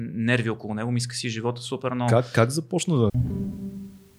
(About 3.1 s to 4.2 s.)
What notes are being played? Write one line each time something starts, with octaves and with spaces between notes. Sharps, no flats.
B2
F2
C#3
G3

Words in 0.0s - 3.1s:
нерви около него ми си живота супер много. Как, как започна